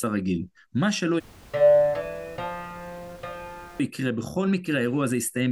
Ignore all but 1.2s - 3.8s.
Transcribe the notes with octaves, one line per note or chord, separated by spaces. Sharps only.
D3
E3
F3
F3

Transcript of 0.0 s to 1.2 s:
הרגיל. מה שלא